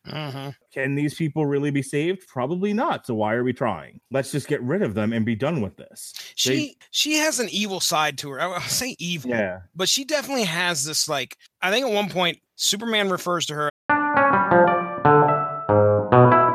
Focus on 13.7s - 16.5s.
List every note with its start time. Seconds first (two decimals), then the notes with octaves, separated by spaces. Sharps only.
13.90 D4
14.17 C#4
14.33 G3
14.51 F3
14.68 D5
15.05 D3
15.28 E5
15.69 G#2
16.12 B2
16.32 E4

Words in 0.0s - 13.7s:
Mhm. can these people really be saved? Probably not so why are we trying? Let's just get rid of them and be done with this. She she has an evil side to her. I I say evil yeah. but she definitely has this like I think at one point Superman refers to her